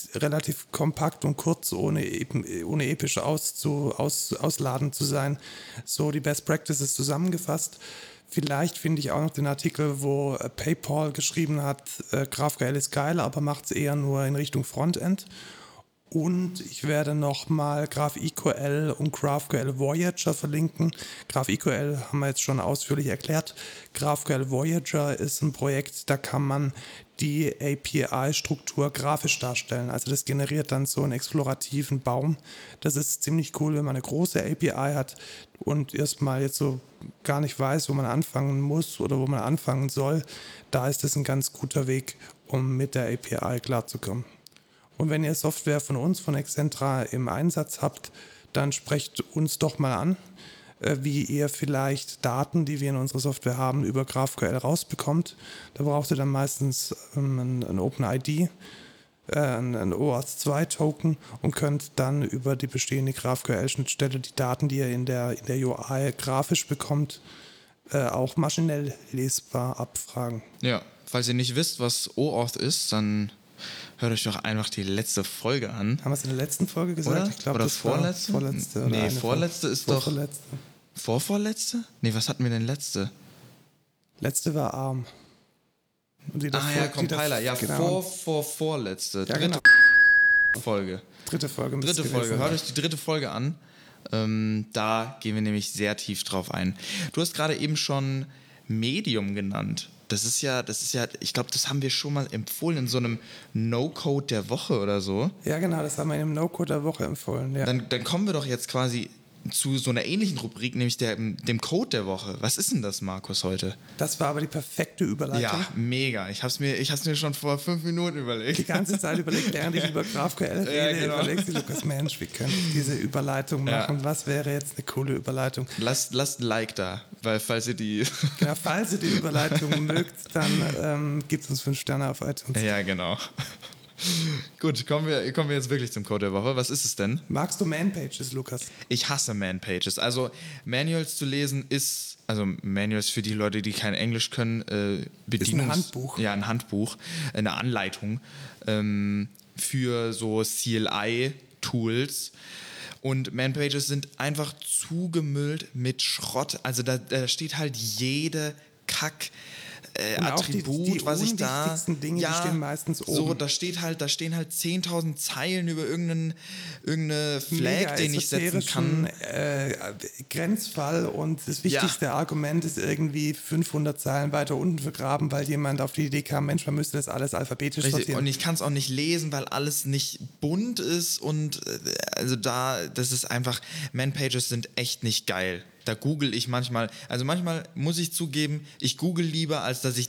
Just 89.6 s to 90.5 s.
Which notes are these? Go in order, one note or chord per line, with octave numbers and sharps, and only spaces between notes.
G#6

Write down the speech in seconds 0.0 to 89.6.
relativ kompakt und kurz, ohne, ohne episch auszu, aus, ausladend zu sein, so die Best Practices zusammengefasst. Vielleicht finde ich auch noch den Artikel, wo äh, PayPal geschrieben hat, äh, GraphQL ist geil, aber macht es eher nur in Richtung Frontend. Und ich werde nochmal GraphQL und GraphQL Voyager verlinken. GraphQL haben wir jetzt schon ausführlich erklärt. GraphQL Voyager ist ein Projekt, da kann man die API-Struktur grafisch darstellen. Also das generiert dann so einen explorativen Baum. Das ist ziemlich cool, wenn man eine große API hat und erstmal jetzt so gar nicht weiß, wo man anfangen muss oder wo man anfangen soll. Da ist es ein ganz guter Weg, um mit der API klarzukommen. Und wenn ihr Software von uns, von Excentra im Einsatz habt, dann sprecht uns doch mal an, äh, wie ihr vielleicht Daten, die wir in unserer Software haben, über GraphQL rausbekommt. Da braucht ihr dann meistens ähm, ein, OpenID. äh, ein OAuth 2 Token und könnt dann über die bestehende GraphQL-Schnittstelle die Daten, die ihr in der, in der UI grafisch bekommt, äh, auch maschinell lesbar abfragen. Ja, falls ihr nicht wisst, was OAuth ist, dann hört euch doch einfach die letzte Folge an. Haben wir es in der letzten Folge gesagt? Oder? Ich glaube, oder das vorletzte? Vorletzte nee, oder vorletzte ist doch. Vorletzte. Vorvorletzte? Nee, was hatten wir denn letzte? Letzte war Arm. ah ja, Compiler. Ja, genau. vor, vor, vorletzte. Ja, dritte genau.